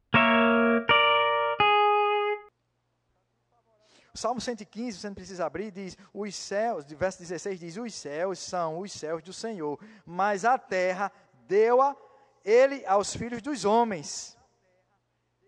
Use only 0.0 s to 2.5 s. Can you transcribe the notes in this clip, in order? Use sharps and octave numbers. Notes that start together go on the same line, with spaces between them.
A#3 A#4 C#5 E5
A#4 D5
G#4